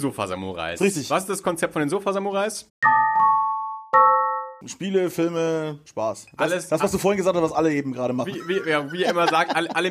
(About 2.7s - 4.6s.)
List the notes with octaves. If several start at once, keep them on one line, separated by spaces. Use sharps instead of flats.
A5 D6 D#6 A6 A#6
A5 C#6
C5 A5 C#6 E6 A#6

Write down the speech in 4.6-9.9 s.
Spiele, Filme, Spaß. Das, Alles- das, was du vorhin gesagt hast, was alle eben gerade machen. Wie, wie, ja, wie er immer sagt, alle, alle